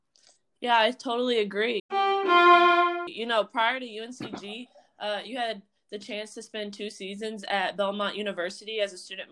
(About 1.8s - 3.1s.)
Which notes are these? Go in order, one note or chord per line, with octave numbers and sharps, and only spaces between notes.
G4
F4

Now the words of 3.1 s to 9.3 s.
You know, prior to UNCG, uh, you had the chance to spend two seasons at Belmont University as a student